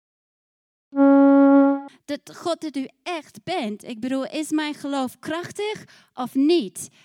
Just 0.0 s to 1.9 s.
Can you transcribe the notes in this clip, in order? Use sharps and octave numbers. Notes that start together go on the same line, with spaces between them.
C#4